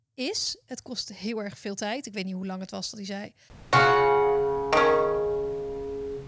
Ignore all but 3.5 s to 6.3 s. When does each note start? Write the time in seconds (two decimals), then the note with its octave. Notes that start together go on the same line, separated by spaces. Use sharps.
3.73 C#3 F4 F#4 F#5
4.73 D#3 C#4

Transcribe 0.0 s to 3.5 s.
is. Het kost heel erg veel tijd. Ik weet niet hoe lang het was dat hij zei.